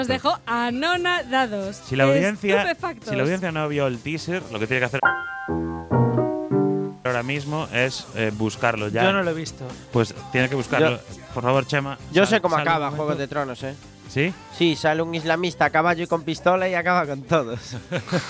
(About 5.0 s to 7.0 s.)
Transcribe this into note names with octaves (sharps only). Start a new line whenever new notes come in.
G5 C6 F6 G6
E2
A#1 B2 A#4
D#4 F#4
D3 G3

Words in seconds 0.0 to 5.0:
Nos dejó anonadados. Si la, audiencia, si la audiencia no vio el teaser, lo que tiene que hacer